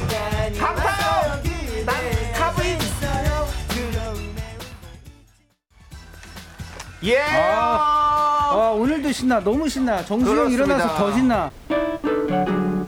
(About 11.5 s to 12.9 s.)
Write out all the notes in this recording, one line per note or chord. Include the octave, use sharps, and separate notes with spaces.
D#4 E4 D5
D4 D#4 A4 B4
D3 F#3 C#5 F#5
D3 F#3 G3 F#4 G#4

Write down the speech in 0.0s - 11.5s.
감사해요 난 카브인 예! 아, 오늘도 신나. 너무 신나. 정수영 일어나서 더 신나.